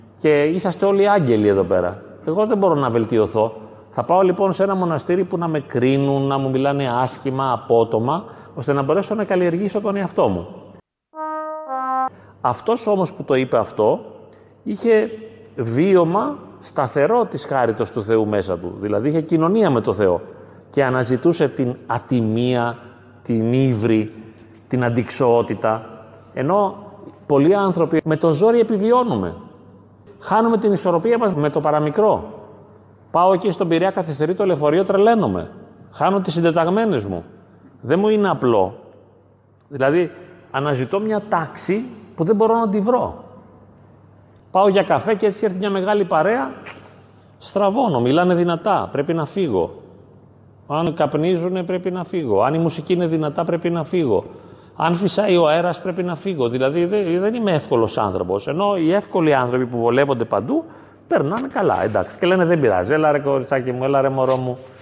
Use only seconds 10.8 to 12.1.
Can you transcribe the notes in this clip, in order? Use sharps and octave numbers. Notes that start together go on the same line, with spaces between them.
D#4
C4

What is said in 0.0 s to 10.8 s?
και είσαστε όλοι άγγελοι εδώ πέρα. Εγώ δεν μπορώ να βελτιωθώ. Θα πάω λοιπόν σε ένα μοναστήρι που να με κρίνουν, να μου μιλάνε άσχημα, απότομα, ώστε να μπορέσω να καλλιεργήσω τον εαυτό μου.